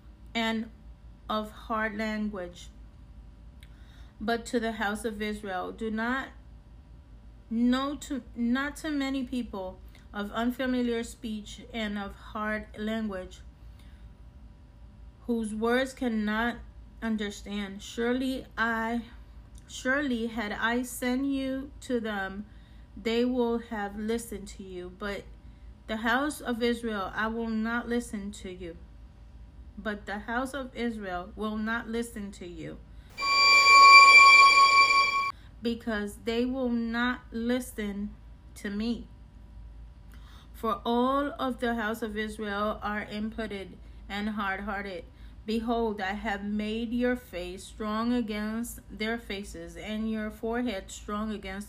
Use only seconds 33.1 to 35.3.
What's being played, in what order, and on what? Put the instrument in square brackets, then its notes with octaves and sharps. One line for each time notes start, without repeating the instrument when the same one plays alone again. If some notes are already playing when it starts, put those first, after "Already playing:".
[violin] C#6 D7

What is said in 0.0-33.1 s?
and of hard language, but to the house of Israel. Do not know to not to many people of unfamiliar speech and of hard language, whose words cannot understand. Surely I surely had I sent you to them, they will have listened to you. But the house of Israel I will not listen to you. But the house of Israel will not listen to you,